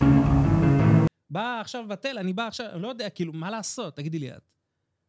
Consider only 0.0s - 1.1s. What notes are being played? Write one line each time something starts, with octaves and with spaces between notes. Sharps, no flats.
D2 C#3 C#4
G#1 C#2
G1 E3
C#3
A2 D#3 E3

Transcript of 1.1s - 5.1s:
בא עכשיו לבטל, אני בא עכשיו, אני לא יודע, כאילו, מה לעשות? תגידי לי את.